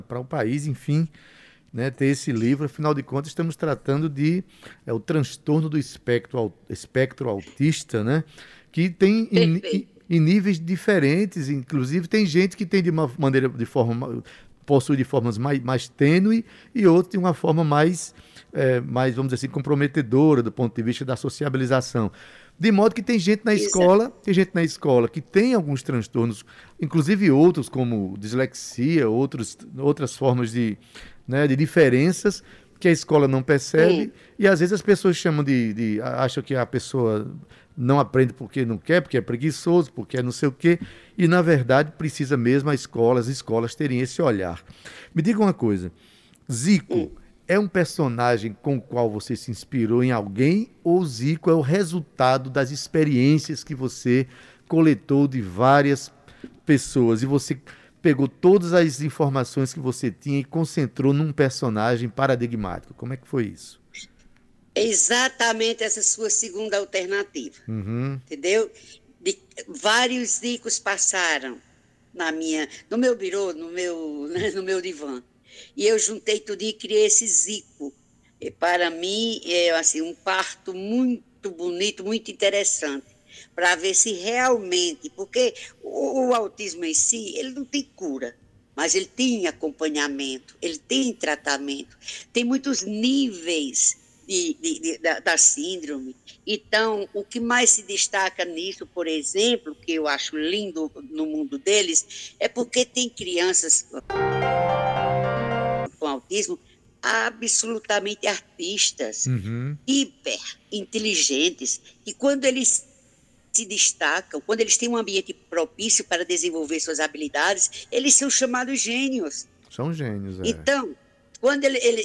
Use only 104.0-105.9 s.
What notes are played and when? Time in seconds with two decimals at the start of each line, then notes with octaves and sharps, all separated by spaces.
104.10 G4
104.15 C2 A#4
104.32 G5
104.42 C5 F5
104.55 F3
104.69 D5 G5
104.86 G5
104.96 C2 C5 F5
105.24 A#4 D5
105.36 A#3
105.51 C5 F5